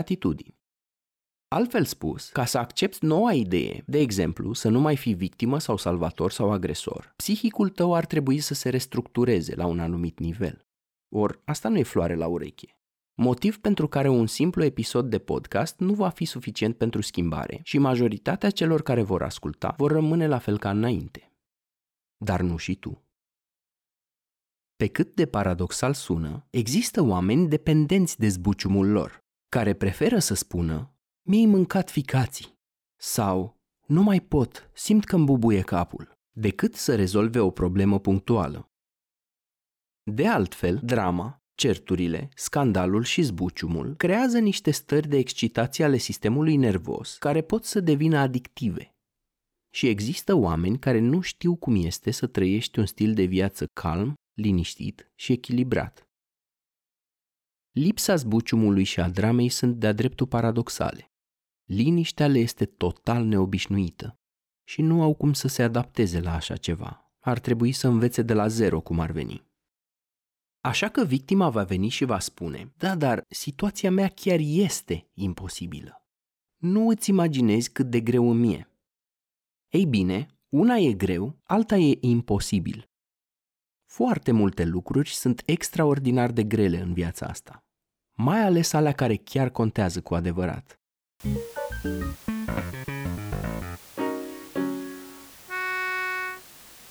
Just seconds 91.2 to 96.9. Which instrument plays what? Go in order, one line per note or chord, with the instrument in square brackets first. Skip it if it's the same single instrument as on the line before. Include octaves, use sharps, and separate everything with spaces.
[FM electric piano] C#2 C3 G#3
A#4
B4 C#5 D5 A5 F#6
A1 G6
E2 F#3 D4 A4 G6
A#1 D#2 C#4 D#6 A#6
[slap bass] A3
A1
F2
C3
C#3
F2
G#2
G1
A1
F2
[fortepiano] C#4 D#4 F#4 A#4
F#3 C#4
[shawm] F#4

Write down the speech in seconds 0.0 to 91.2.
atitudini. Altfel spus, ca să accepti noua idee, de exemplu, să nu mai fii victimă sau salvator sau agresor, psihicul tău ar trebui să se restructureze la un anumit nivel. Or, asta nu e floare la ureche. Motiv pentru care un simplu episod de podcast nu va fi suficient pentru schimbare și majoritatea celor care vor asculta vor rămâne la fel ca înainte. Dar nu și tu. Pe cât de paradoxal sună, există oameni dependenți de zbuciumul lor, care preferă să spună mi-ai mâncat ficații sau nu mai pot, simt că îmi bubuie capul, decât să rezolve o problemă punctuală. De altfel, drama, certurile, scandalul și zbuciumul creează niște stări de excitație ale sistemului nervos care pot să devină adictive. Și există oameni care nu știu cum este să trăiești un stil de viață calm, liniștit și echilibrat. Lipsa zbuciumului și a dramei sunt de-a dreptul paradoxale. Liniștea le este total neobișnuită și nu au cum să se adapteze la așa ceva. Ar trebui să învețe de la zero cum ar veni. Așa că victima va veni și va spune, da, dar situația mea chiar este imposibilă. Nu îți imaginezi cât de greu îmi e. Ei bine, una e greu, alta e imposibil. Foarte multe lucruri sunt extraordinar de grele în viața asta, mai ales alea care chiar contează cu adevărat.